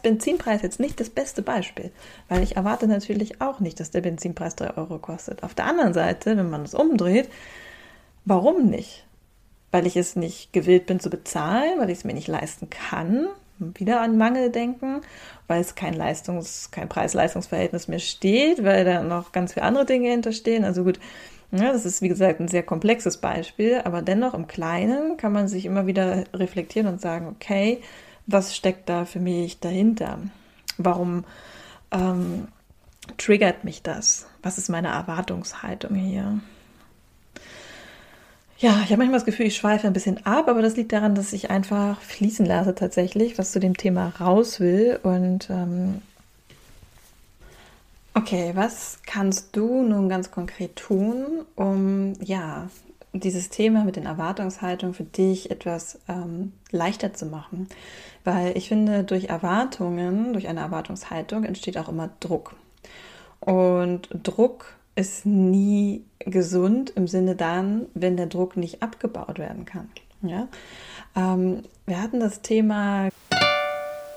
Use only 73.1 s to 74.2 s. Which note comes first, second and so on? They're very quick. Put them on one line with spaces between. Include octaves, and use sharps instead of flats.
F#5 F5 D5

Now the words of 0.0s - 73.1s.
Benzinpreis jetzt nicht das beste Beispiel, weil ich erwarte natürlich auch nicht, dass der Benzinpreis 3 Euro kostet. Auf der anderen Seite, wenn man es umdreht, warum nicht? Weil ich es nicht gewillt bin zu bezahlen, weil ich es mir nicht leisten kann, wieder an Mangel denken, weil es kein Leistungs-, kein Preis-Leistungs-Verhältnis mehr steht, weil da noch ganz viele andere Dinge hinterstehen. Also gut, ja, das ist, wie gesagt, ein sehr komplexes Beispiel, aber dennoch im Kleinen kann man sich immer wieder reflektieren und sagen, okay, was steckt da für mich dahinter? Warum ähm, triggert mich das? Was ist meine Erwartungshaltung hier? Ja, ich habe manchmal das Gefühl, ich schweife ein bisschen ab, aber das liegt daran, dass ich einfach fließen lasse tatsächlich, was zu dem Thema raus will und ähm, Okay, was kannst du nun ganz konkret tun, um ja dieses Thema mit den Erwartungshaltungen für dich etwas ähm, leichter zu machen? Weil ich finde, durch Erwartungen, durch eine Erwartungshaltung entsteht auch immer Druck. Und Druck ist nie gesund im Sinne dann, wenn der Druck nicht abgebaut werden kann. Ja? Ähm, wir hatten das Thema